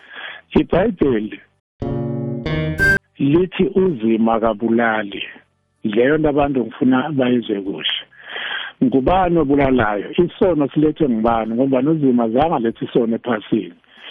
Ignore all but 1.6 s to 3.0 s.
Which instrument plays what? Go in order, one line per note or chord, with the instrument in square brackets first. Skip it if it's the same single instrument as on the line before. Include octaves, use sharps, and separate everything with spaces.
[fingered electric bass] A#2 C#3
E2 D#3
[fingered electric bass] G1 D2 G3 [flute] G6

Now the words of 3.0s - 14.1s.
lithi uzima kabulali. Leyo nto abantu ngifuna bayizwe kuhle. Ngubani obulalayo? Isono silethwe ngubani? Ngoba nozima zanga lethi isono ephasini.